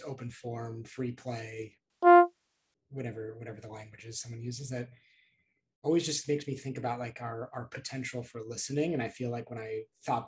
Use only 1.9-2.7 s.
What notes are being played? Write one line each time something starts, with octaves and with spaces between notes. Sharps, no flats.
F4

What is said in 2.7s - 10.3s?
whatever, whatever the language is someone uses that always just makes me think about like our our potential for listening. And I feel like when I thought